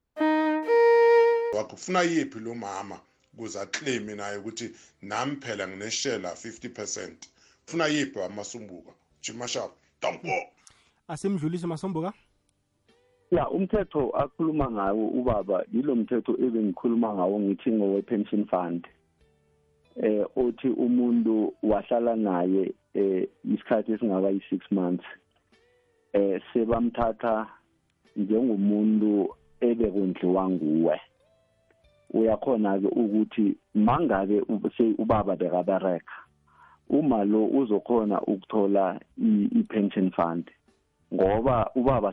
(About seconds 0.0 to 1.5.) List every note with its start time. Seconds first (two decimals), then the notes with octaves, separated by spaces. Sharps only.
0.18 D#4
0.65 A#4